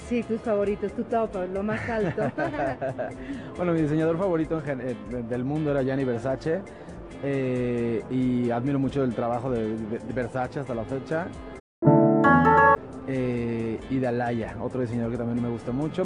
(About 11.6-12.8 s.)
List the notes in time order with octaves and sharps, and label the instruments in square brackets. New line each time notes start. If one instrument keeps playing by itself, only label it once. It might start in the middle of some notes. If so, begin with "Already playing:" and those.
[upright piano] D3 A3 E4
[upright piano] E2 [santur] C#4
[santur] A4
C#5